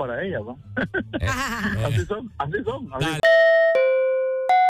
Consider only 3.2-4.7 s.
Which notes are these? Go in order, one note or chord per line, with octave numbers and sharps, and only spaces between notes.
E5 A#6
C5
F#5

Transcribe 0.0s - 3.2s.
para ellas, ¿no? así son, así son, así Dale.